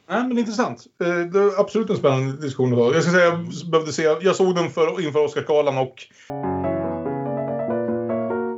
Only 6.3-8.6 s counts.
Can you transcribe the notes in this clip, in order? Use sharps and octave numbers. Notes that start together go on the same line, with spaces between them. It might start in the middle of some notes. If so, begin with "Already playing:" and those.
Already playing: C#3 D5 F#5
F#2
E3 C#5 E5
B3
C#3
A#3 D5
E5
A#3 D5
E5
A#2 B4 D5
A#2 B4 D5
A#3 C#5 E5
A#3 F#4 A#4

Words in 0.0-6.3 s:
Nej, men intressant. Eh, Det är absolut en spännande diskussion att ha. Jag ska säga, jag behövde se, jag såg den för, inför Oscarsgalan och